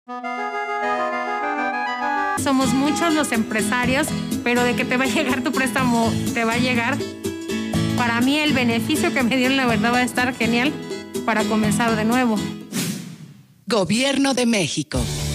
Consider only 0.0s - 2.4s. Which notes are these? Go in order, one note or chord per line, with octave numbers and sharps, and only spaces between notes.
B3
B3 F5
G#4
G#4
G#4
B3 D#5
F4
B3 F5
G#4
D4 G5
B3 G5
B3 G#5
B3 B5
D4 G#5
G4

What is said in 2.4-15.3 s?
somos muchos los empresarios, pero de que te va a llegar tu préstamo, te va a llegar. Para mí el beneficio que me dieron la verdad va a estar genial para comenzar de nuevo. Gobierno de México.